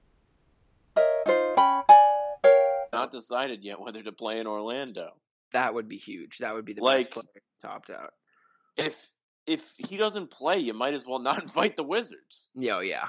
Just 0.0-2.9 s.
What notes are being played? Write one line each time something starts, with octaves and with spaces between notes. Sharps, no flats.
A#4 C#5 D#5 E5
D#4 F4 C5
C#4 G5 B5
D5 F#5 G#5
A#4 C#5 F5 G5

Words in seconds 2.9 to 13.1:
not decided yet whether to play in Orlando. that would be huge that would be the Like- best player topped out If if he doesn't play, you might as well not invite the Wizards yeah oh, yeah